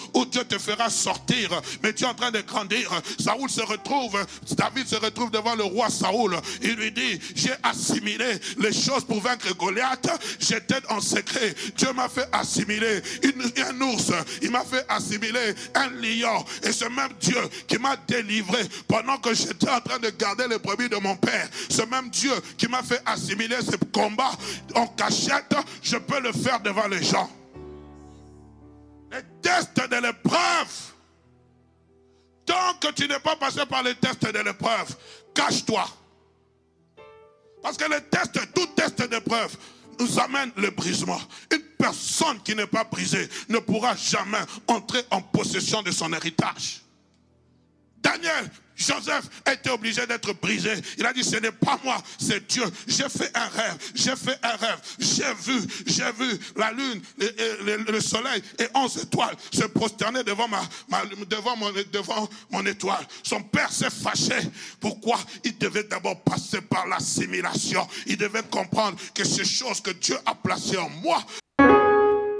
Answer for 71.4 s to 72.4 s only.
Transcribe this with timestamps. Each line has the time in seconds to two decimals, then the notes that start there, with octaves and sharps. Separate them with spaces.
71.59 C#4
71.64 B3
71.69 G#4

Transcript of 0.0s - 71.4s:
où Dieu te fera sortir. Mais tu es en train de grandir. Saoul se retrouve, David se retrouve devant le roi Saoul. Il lui dit, j'ai assimilé les choses pour vaincre Goliath. J'étais en secret. Dieu m'a fait assimiler un ours. Il m'a fait assimiler un lion. Et ce même Dieu qui m'a délivré pendant que j'étais en train de garder les brebis de mon père. Ce même Dieu qui m'a fait assimiler ce combat en cachette, je peux le faire devant les gens. Les tests de l'épreuve. Tant que tu n'es pas passé par les tests de l'épreuve, cache-toi. Parce que les tests, tout test d'épreuve, nous amène le brisement. Une personne qui n'est pas brisée ne pourra jamais entrer en possession de son héritage. Daniel, Joseph était obligé d'être brisé. Il a dit, ce n'est pas moi, c'est Dieu. J'ai fait un rêve, j'ai fait un rêve. J'ai vu, j'ai vu la lune, le, soleil et onze étoiles se prosterner devant, ma, devant, mon, devant mon étoile. Son père s'est fâché. Pourquoi? Il devait d'abord passer par l'assimilation. Il devait comprendre que ces choses que Dieu a placées en moi,